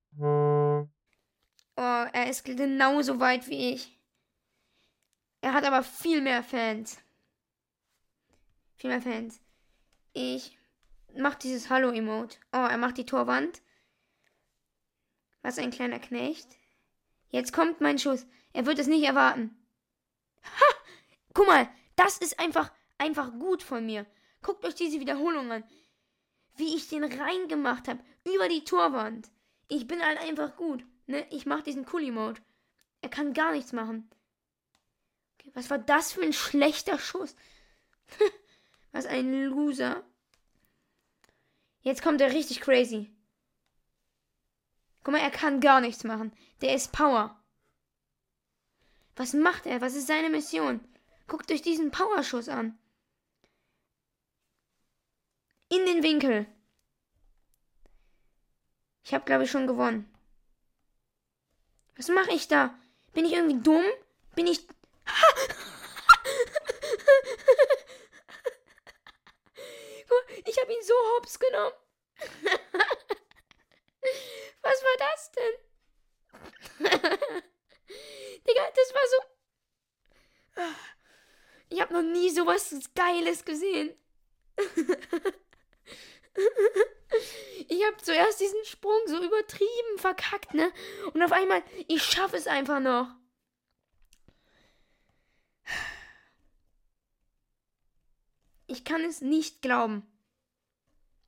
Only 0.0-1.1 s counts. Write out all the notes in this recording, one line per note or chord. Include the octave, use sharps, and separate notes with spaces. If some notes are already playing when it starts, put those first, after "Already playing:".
D3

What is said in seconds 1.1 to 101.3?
Oh, er ist genauso weit wie ich. Er hat aber viel mehr Fans. Viel mehr Fans. Ich mach dieses Hallo-Emote. Oh, er macht die Torwand. Was ein kleiner Knecht. Jetzt kommt mein Schuss. Er wird es nicht erwarten. Ha! Guck mal, das ist einfach, einfach gut von mir. Guckt euch diese Wiederholung an. Wie ich den reingemacht habe. Über die Torwand. Ich bin halt einfach gut. Ne? Ich mach diesen Kuli-Mode. Er kann gar nichts machen. Okay, was war das für ein schlechter Schuss? was ein Loser. Jetzt kommt er richtig crazy. Guck mal, er kann gar nichts machen. Der ist Power. Was macht er? Was ist seine Mission? Guckt euch diesen Powerschuss an. In den Winkel. Ich habe, glaube ich, schon gewonnen. Was mache ich da? Bin ich irgendwie dumm? Bin ich. ich habe ihn so hops genommen. Was war denn? Digga, das war so. Ich habe noch nie sowas Geiles gesehen. Ich habe zuerst diesen Sprung so übertrieben verkackt, ne? Und auf einmal, ich schaffe es einfach noch. Ich kann es nicht glauben.